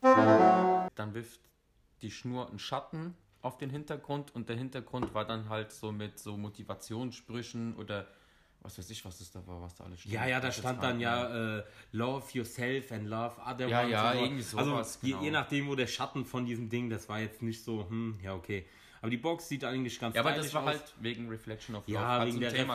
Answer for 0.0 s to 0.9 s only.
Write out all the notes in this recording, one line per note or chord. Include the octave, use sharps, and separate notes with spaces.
C4
A2
A3
F#3